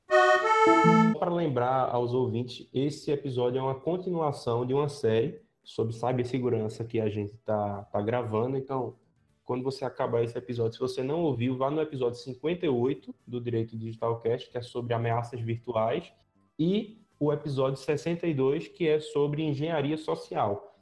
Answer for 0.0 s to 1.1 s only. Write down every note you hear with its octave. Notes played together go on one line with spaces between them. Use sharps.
F#4 D#5
A4
E4
E3 A3